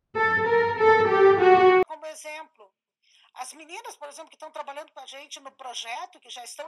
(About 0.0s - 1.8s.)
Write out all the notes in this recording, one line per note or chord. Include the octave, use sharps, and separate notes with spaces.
A4
A#4
A4
G4
F#4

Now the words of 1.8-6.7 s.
como exemplo. As meninas, por exemplo, que estão trabalhando com a gente no projeto, que já estão